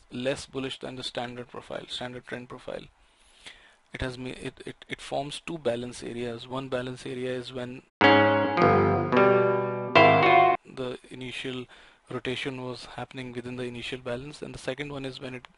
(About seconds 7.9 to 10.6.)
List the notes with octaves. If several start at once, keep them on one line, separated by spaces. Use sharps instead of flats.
G#2 C#4
G1 F3
B2 G3
G#1 E4 C5 F5
F4 F#4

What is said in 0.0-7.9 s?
less bullish than the standard profile standard trend profile it has it, it, it forms two balance areas. One balance area is when